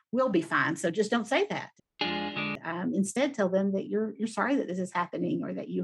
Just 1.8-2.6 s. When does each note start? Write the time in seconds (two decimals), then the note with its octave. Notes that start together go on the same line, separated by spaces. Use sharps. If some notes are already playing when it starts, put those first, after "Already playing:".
2.01 F2 F3 G#3 D4 G#4
2.36 D3 G#3 D4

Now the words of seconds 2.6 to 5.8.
Um, instead, tell them that you're you're sorry that this is happening, or that you